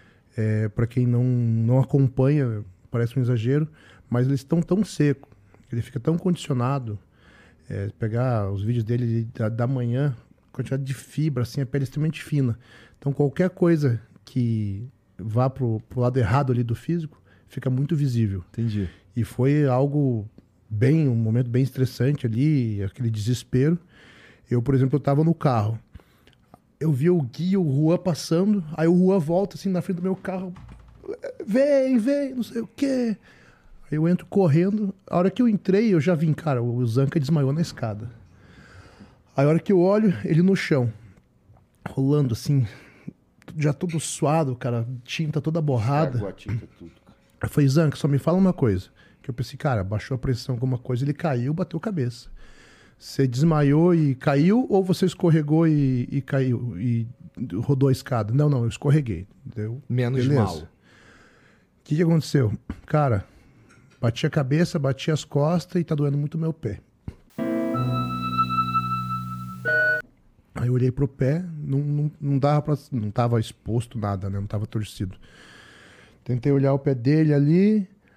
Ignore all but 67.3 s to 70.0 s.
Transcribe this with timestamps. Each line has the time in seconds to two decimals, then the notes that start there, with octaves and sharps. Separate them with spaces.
67.38 A#3 C4 E4
67.74 B1 B2 E6
69.65 A#4 D#5 F#6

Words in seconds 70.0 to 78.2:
Aí eu olhei pro pé, não, não, não dava pra, não tava exposto nada, né? Não tava torcido. Tentei olhar o pé dele ali,